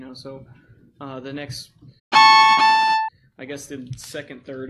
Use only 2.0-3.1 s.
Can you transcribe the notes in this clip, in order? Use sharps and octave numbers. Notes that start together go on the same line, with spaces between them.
A5 C#6
A5